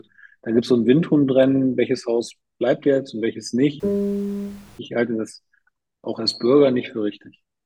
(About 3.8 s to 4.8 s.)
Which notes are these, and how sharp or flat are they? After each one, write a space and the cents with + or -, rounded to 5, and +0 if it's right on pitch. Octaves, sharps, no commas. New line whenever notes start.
G3 +45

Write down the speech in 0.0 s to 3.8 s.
musste, da gibt es so ein Windhundrennen, welches Haus bleibt jetzt und welches nicht.